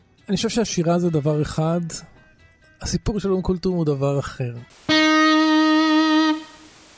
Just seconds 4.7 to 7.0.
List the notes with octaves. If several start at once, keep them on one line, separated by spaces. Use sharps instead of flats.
D#4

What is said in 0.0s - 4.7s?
אני חושב שהשירה זה דבר אחד, הסיפור של אום כולתום הוא דבר אחר.